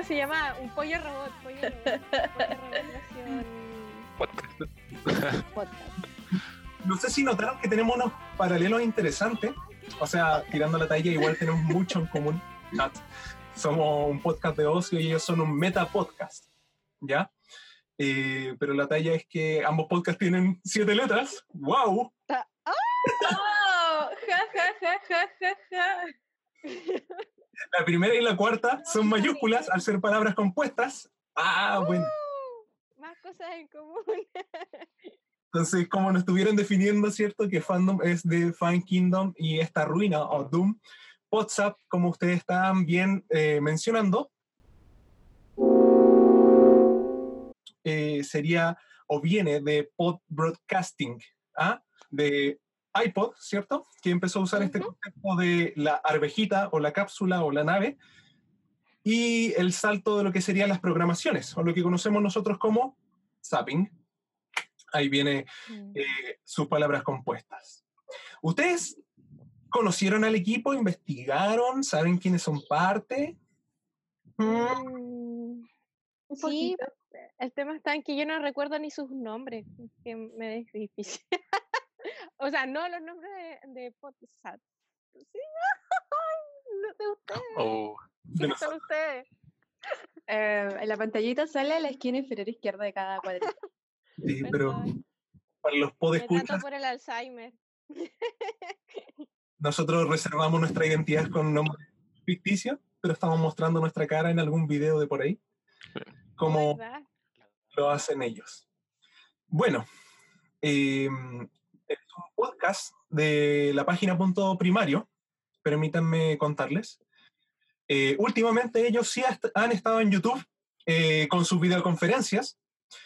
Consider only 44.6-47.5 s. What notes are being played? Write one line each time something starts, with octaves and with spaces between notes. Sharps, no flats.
A#3 C4 E4 F#4 G4 C5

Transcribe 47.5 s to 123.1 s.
eh, sería o viene de pod broadcasting, ¿ah? de iPod, ¿cierto? Que empezó a usar este concepto de la arvejita o la cápsula o la nave y el salto de lo que serían las programaciones o lo que conocemos nosotros como zapping. Ahí viene eh, sus palabras compuestas. ¿Ustedes conocieron al equipo, investigaron, saben quiénes son parte? Mm, sí, el tema está en que yo no recuerdo ni sus nombres, que me es difícil. o sea, no los nombres de, de podcast. Sí, no, de ustedes. Oh. ¿Quiénes son ustedes? Eh, en la pantallita sale a la esquina inferior izquierda de cada cuadrito. Sí, pero para los podescuchas, por el Alzheimer. nosotros reservamos nuestra identidad con nombre ficticio, pero estamos mostrando nuestra cara en algún video de por ahí, como lo hacen ellos. Bueno, eh, es un podcast de la página Punto Primario, permítanme contarles. Eh, últimamente ellos sí han estado en YouTube eh, con sus videoconferencias.